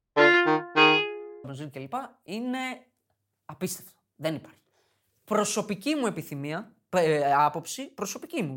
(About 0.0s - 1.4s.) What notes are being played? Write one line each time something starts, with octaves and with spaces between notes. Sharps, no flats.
D3 F4
D#3
D#3 G#4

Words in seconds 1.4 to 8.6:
Champions League κλπ., είναι απίστευτο. Δεν υπάρχει. Προσωπική μου επιθυμία, ε, άποψη, προσωπική μου.